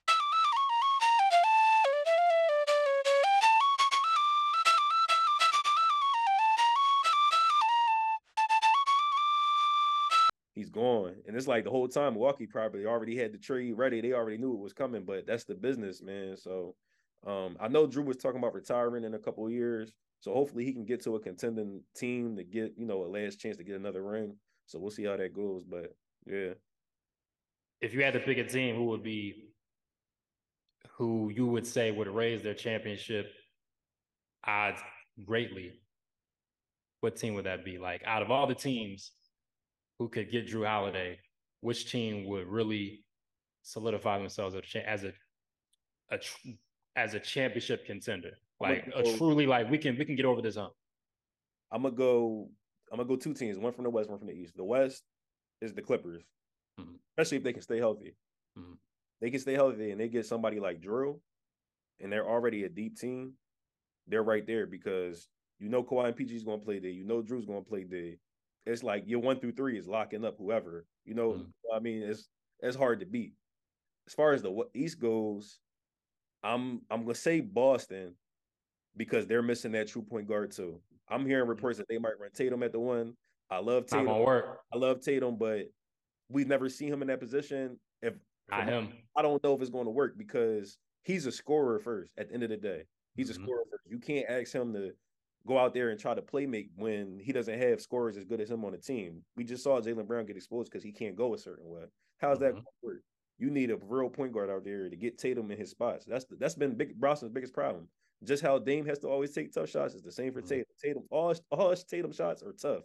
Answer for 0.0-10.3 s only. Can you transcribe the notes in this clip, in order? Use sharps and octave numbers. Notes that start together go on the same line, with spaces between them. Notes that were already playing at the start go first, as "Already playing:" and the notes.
E6
D6
E6
D6
A#5
C#6
A#5
C#6
A#5
G5
F5
A5
C#5
D5
E5
F5
E5
D5
D5
C#5
C#5
G5
A5
C#6
C#6
C#6
E6
D6
E6
E6
D6
E6
E6
D6
E6
D6
D6
E6
D6
C#6
A#5
G5
A5
A#5
C#6
E6
D6
E6
D6
A5
A#5
A5
A5
A5
A5
C#6
C#6
D6
C#6
D6
E6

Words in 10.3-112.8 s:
he's gone. And it's like the whole time Milwaukee probably already had the trade ready. They already knew it was coming, but that's the business, man. So um, I know Jrue was talking about retiring in a couple years. So hopefully he can get to a contending team to get, you know, a last chance to get another ring. So we'll see how that goes. But yeah. If you had to pick a team, who would be who you would say would raise their championship odds greatly, what team would that be? Like out of all the teams who could get Jrue Holiday, which team would really solidify themselves as a a as a championship contender? Like go, a truly like we can we can get over this hump. I'm gonna go. I'm gonna go two teams, one from the west, one from the east. The west is the Clippers, mm-hmm. especially if they can stay healthy. Mm-hmm they can stay healthy and they get somebody like Jrue, and they're already a deep team, they're right there because you know Kawhi and PG is going to play there. You know Jrue's going to play there. It's like your one through three is locking up whoever. You know, mm. I mean, it's it's hard to beat. As far as the East goes, I'm I'm gonna say Boston because they're missing that true point guard too. I'm hearing reports that they might run Tatum at the one. I love Tatum. I love Tatum, but we've never seen him in that position. If not him. I don't know if it's going to work because he's a scorer first. At the end of the day, he's mm-hmm. a scorer first. You can't ask him to go out there and try to play make when he doesn't have scorers as good as him on the team. We just saw Jaylen Brown get exposed because he can't go a certain way. How's mm-hmm. that work? You need a real point guard out there to get Tatum in his spots. That's that's been big Boston's biggest problem. Just how Dame has to always take tough shots is the same for mm-hmm. Tatum. Tatum, all all Tatum shots are tough.